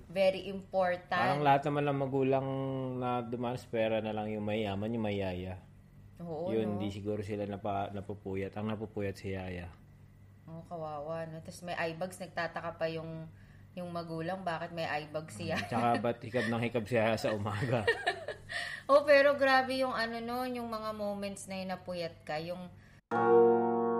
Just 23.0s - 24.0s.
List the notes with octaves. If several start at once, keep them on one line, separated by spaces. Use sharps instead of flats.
A#2 F#3 A#4